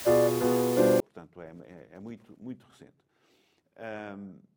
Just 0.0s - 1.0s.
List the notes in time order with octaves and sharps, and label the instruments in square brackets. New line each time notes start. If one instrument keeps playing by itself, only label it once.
[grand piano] B2 B3 F4 G#4 [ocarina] D5
[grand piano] B2 B3 F4 G#4
[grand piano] B2 G3 D4 F4 [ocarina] C5